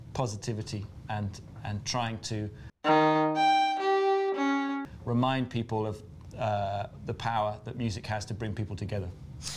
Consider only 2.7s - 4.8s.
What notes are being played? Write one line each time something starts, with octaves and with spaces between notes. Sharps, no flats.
D#3
G5
G4
C#4